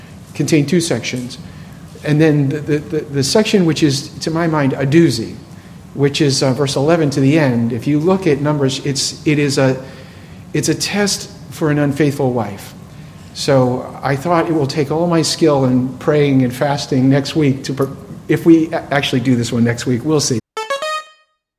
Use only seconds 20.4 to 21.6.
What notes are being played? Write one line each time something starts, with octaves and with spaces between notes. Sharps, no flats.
A4
C#5
D#5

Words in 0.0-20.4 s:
contain two sections, and then the, the, the, the section which is, to my mind, a doozy which is uh, verse 11 to the end, if you look at Numbers, it's, it is a, it's a test for an unfaithful wife. So I thought it will take all my skill in praying and fasting next week to, if we actually do this one next week, we'll see.